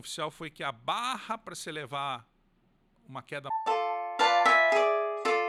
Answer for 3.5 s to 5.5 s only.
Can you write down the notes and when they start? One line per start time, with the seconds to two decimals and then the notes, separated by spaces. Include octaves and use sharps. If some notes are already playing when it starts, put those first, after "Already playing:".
Already playing: A5
3.66 F4 A4 D5
4.19 F4 B4 D5 F5 A5
4.45 E5 G#5
4.72 G#4 D5
5.25 F4 A4 D5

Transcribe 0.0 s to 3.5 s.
oficial foi que a barra para se levar uma queda